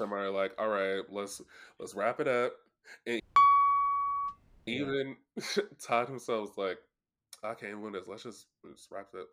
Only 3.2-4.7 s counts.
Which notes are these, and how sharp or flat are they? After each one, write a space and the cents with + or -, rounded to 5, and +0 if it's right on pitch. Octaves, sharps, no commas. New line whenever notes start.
C#6 +30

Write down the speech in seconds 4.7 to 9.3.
yeah. even Todd himself was like, I can't win this. Let's just, just wrap it